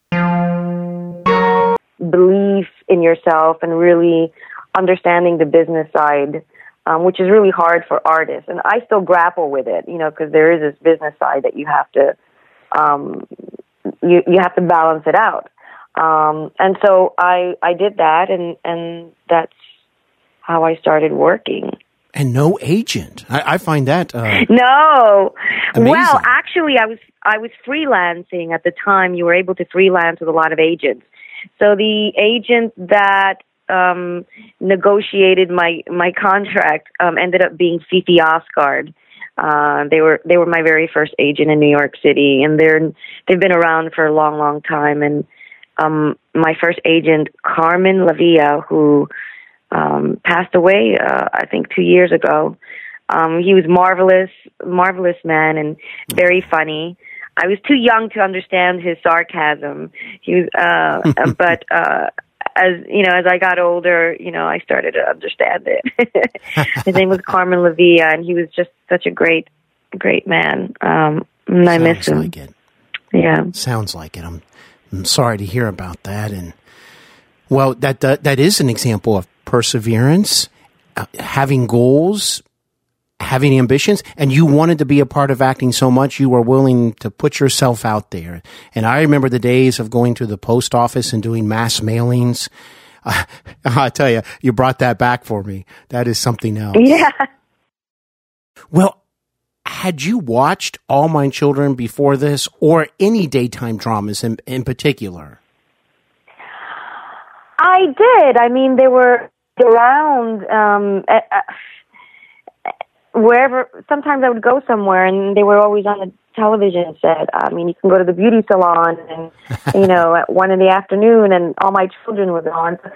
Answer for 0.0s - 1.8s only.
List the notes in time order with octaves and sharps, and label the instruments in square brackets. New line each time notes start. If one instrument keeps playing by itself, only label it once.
[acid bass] F3
[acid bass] F#3 [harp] A#4 C#6